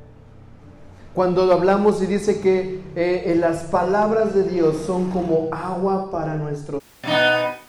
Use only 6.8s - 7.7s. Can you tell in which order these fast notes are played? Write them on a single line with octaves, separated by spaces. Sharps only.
B2 D#4 B3